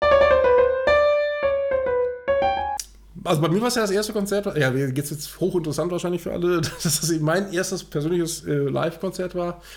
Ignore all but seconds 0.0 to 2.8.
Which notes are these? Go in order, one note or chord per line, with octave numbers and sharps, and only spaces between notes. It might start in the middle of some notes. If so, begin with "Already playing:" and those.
D5
C#5
D5
C5
B4
C5
D5
C#5
C5
B4
C#5
G5
G#5